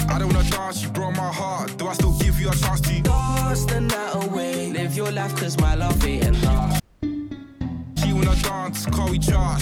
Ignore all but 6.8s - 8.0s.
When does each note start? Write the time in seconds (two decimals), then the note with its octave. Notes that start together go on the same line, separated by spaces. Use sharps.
7.02 G#2 D4
7.31 C#4
7.61 E2 B2 C4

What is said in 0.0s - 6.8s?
I don't wanna dance, you broke my heart. Do I still give you a chance to dance the night away? Live your life, cause my love ain't enough.